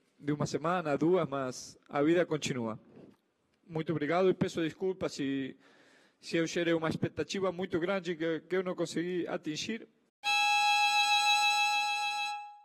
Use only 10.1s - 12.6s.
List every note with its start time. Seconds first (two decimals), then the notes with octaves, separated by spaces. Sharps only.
10.24 G#5 E6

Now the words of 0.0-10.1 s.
de uma semana, duas, mas a vida continua. Muito obrigado e peço desculpas se, se eu gerei uma expectativa muito grande que, que eu não consegui atingir,